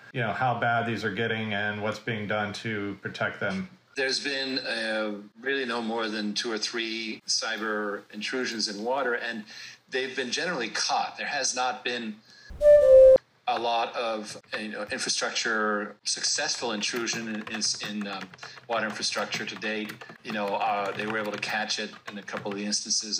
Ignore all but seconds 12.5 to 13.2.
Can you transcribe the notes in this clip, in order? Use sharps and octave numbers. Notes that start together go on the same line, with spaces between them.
D5
C5